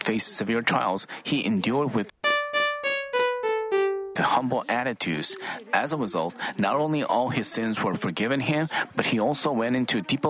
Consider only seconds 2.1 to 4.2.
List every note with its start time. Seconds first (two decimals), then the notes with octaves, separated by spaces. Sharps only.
2.24 D5
2.54 D5
2.84 C#5
3.13 B4
3.43 A4
3.72 G4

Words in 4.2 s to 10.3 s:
humble attitudes. As a result, not only all his sins were forgiven him, but he also went into deeper